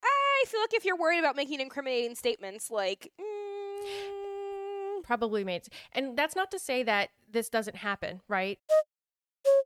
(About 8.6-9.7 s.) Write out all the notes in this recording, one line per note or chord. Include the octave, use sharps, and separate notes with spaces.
D#5
C#5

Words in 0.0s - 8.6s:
I feel like if you're worried about making incriminating statements, like. mm, Probably made, and that's not to say that this doesn't happen, right?